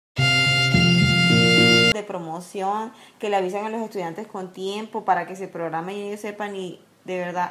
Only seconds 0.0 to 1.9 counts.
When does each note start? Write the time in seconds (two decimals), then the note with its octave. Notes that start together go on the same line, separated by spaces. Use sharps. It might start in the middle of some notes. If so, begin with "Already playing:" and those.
0.18 C3 F5
0.46 C3
0.74 F2 F5
1.02 F2
1.30 A#2
1.58 A#2